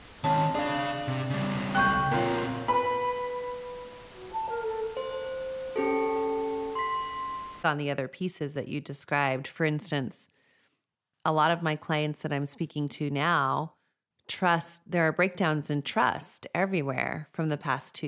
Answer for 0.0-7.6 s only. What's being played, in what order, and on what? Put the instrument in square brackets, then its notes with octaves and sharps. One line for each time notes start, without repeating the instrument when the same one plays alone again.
[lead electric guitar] D#3 C4 [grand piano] C#4 [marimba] A5
[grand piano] D4 [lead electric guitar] G#4 F5
[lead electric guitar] C3
C#3 G3
[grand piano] B1 F#6 [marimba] G5 C#6 G6
[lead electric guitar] A#2 C4 [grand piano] A#3 F4 C#5
[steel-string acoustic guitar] B4 [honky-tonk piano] B5
[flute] F#4
A5
A#4
A4
[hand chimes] C5
C#4 G4 A4
C6 B6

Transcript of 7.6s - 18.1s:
on the other pieces that you described. For instance, a lot of my clients that I'm speaking to now trust, there are breakdowns in trust everywhere from the past two